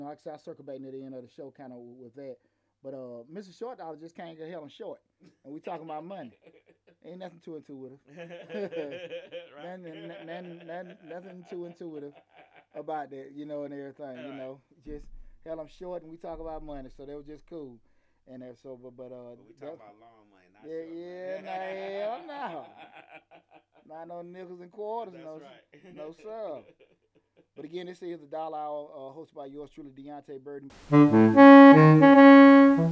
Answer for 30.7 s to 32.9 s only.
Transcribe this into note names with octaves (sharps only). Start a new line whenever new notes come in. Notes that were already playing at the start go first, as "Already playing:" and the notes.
D3
A2
C#4
D#3
C#4
C#4
E3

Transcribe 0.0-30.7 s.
like I said, I circle back near the end of the show kind of with that. But uh, Mr. Short Dollar just can't get hell on short, and we talking about money. Ain't nothing too intuitive. right? Nothing, nothing, nothing, nothing too intuitive about that, you know, and everything. You Right. know, just hell, I'm short, and we talk about money, so that was just cool. And that, so, but, but uh, But we talk about long money, not Yeah, short yeah, money. nah, hell not no nickels and quarters, That's no, right. no sir. But again, this is the Dollar Hour, uh, hosted by yours truly, Deontay and